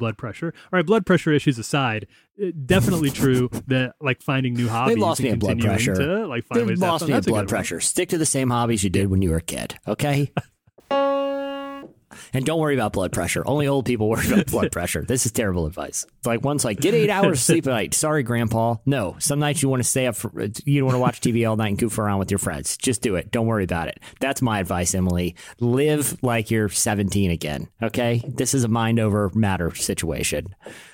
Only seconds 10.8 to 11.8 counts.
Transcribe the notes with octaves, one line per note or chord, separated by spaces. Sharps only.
C#4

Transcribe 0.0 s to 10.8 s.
blood pressure. All right, blood pressure issues aside, uh, definitely true that like finding new hobbies They lost me at blood pressure. to like find They ways to have lost me at blood good one. pressure. Stick to the same hobbies you did when you were a kid, okay?